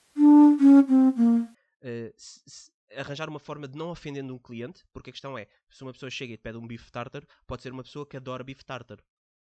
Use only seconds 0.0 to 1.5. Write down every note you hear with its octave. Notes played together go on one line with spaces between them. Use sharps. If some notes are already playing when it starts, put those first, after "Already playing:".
D4
C#4
C4
A#3